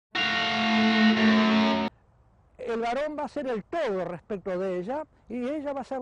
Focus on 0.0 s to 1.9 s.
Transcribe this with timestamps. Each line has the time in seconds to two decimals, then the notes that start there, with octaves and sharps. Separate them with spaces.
0.16 A3 F#4 F5
1.17 F#2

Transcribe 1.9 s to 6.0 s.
El varón va a ser el todo respecto de ella y ella va a ser